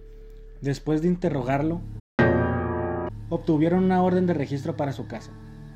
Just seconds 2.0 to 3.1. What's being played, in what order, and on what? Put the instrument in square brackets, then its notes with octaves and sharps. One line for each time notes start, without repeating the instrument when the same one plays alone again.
[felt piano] A#1 F2 B2 C#5 G6 A#6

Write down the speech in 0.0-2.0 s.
Después de interrogarlo,